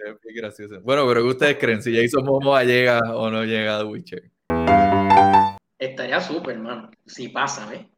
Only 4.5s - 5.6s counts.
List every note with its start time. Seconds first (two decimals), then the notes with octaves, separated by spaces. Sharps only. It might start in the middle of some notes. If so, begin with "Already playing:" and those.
Already playing: E2
4.67 G2 F5
4.92 G2
5.10 A5
5.17 G2 G5
5.33 A5